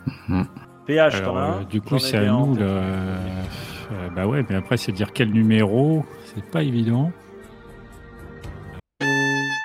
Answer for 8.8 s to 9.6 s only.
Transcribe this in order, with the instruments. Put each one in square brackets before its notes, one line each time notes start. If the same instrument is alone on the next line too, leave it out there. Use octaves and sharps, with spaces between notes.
[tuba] C#3 [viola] A5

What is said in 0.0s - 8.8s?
Mhm. PH, Alors, as euh, du coup, c'est à nous. Là. Euh, bah ouais, mais après, c'est dire quel numéro. C'est pas évident.